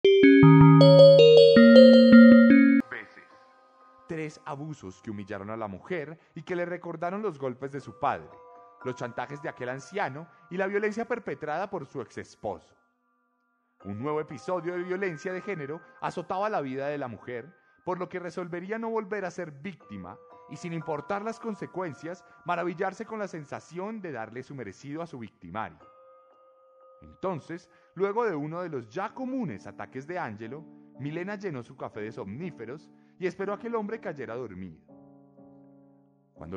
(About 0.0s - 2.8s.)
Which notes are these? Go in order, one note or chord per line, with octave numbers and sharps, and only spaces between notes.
G4
C#4
D#3
D#3
C#5
C#5
A#4
C#5
A#3
C5
C5
A#3
A#3
C#4